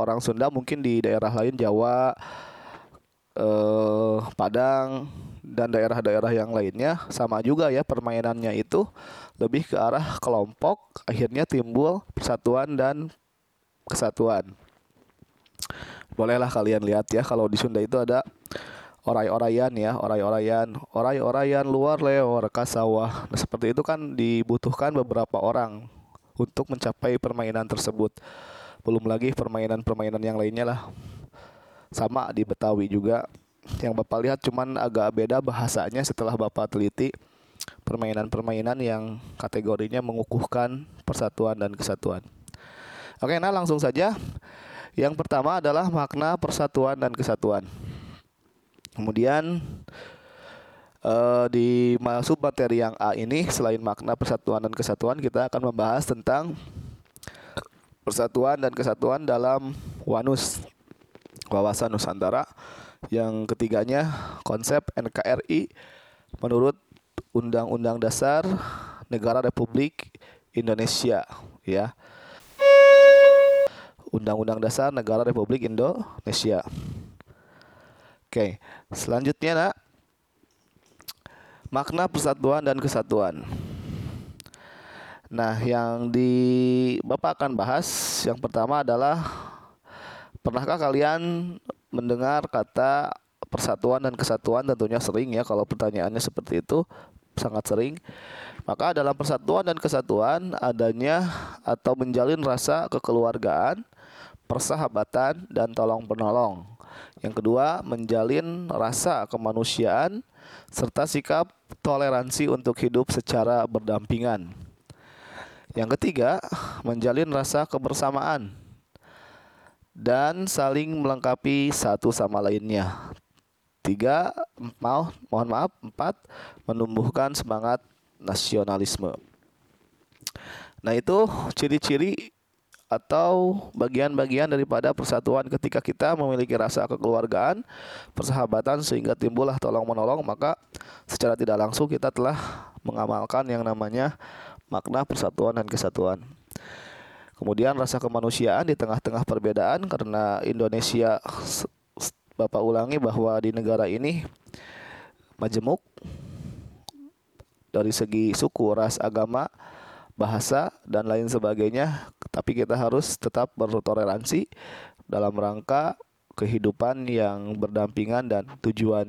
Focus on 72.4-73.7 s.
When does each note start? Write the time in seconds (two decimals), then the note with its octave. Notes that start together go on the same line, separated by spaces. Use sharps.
72.60 C#5